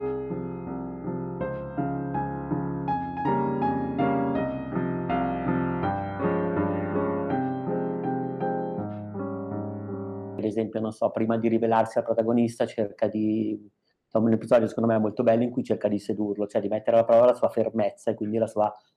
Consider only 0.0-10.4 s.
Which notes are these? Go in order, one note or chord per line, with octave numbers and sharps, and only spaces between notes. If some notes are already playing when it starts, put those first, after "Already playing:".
Already playing: C2 G#4
C3 F3
C2
C3 F3
C#2 C5
C#3 F3 F5
C#2 G#5
C#3 F3
F2 G#5
G#5
C#3 G3 A#3 C#4 A#5
F2 G#5
C#3 G3 A#3 C#4 F5
C2 D#5
C3 F3
C2 F5
C3 F3
G2 G5
F3 G#3 C#4
G2
F3 G#3 C#4
C3 G5
F3 G#3 C4
C3 G5
F3 G#3 C4 G5
G#2
G3 C#4
G#2
G3 C#4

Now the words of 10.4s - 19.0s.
ad esempio, non so, prima di rivelarsi al protagonista cerca di... Un episodio secondo me molto bello in cui cerca di sedurlo, cioè di mettere alla prova la sua fermezza e quindi la sua